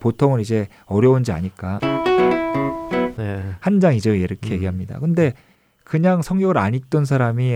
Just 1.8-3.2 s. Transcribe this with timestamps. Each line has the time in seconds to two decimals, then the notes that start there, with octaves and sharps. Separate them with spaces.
1.82 C#3 E4
2.06 F#4
2.18 F#3 B3 E4
2.31 E4
2.54 C#3
2.91 F#3 B3 E4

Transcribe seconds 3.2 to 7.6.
네. 한장 이죠 이렇게 음. 얘기합니다. 근데 그냥 성경을 안 읽던 사람이